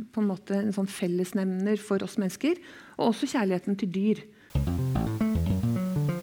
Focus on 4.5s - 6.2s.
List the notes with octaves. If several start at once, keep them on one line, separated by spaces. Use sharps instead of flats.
C#2
F2
C3
A1
A2
A3
E2
F#2
A#2
F#3
D3
F3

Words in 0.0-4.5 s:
på en måte en sånn fellesnevner for oss mennesker. Og også kjærligheten til dyr.